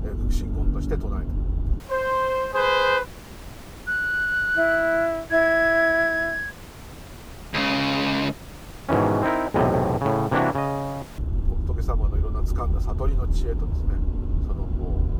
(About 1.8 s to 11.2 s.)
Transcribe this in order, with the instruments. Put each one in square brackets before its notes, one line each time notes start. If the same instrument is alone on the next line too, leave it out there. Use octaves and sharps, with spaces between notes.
[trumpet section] C5
G#4 B4 C5
[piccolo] F#6
[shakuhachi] E4
[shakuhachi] E4 [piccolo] G#6
[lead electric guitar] C#2 C#3
[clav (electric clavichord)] G#2 B2 D#3 E3 C#4
C4 D#4 E4 A#4
B1 E2 A2 C3 D#5
A2 C#3
C3 E3 A#3 D4 E4 F#4
C#3 D#5